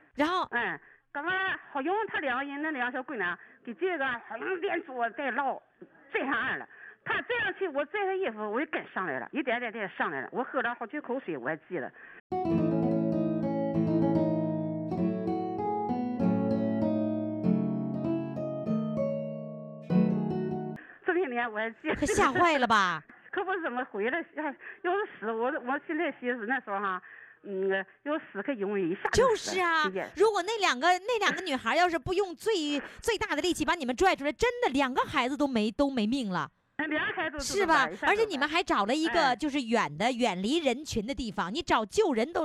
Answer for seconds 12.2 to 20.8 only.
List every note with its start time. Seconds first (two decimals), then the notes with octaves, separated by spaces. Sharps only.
12.32 F#4
12.45 E4
12.50 A2 E3 A3
12.58 D#4
12.71 C#4
12.82 B3
12.91 C#4
13.12 D#4
13.43 C#4
13.74 A2 E3 A3 E4
13.87 D#4
14.02 C#4
14.15 D#4
14.91 F#4
14.96 A2 F#3 A3 E4
15.27 F#4
15.58 G#4
15.89 B3
16.19 A2 F#3 A3 C#4
16.51 C#4
16.82 D#4
17.44 C#3 F#3 A3
17.94 D#4
18.04 E4
18.36 D#5
18.66 D#3 A3 D#5
18.97 C#5
19.90 D#3 F#3 A3 B4
20.10 G#4
20.30 F#4
20.51 F#4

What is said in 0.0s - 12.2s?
然后，嗯，刚刚好用他两个人，那两个小闺娘给这个好像连捉带捞拽上岸了。他拽上去，我拽他衣服，我就跟上来了，一点点点上来了。我喝了好几口水，我还记得。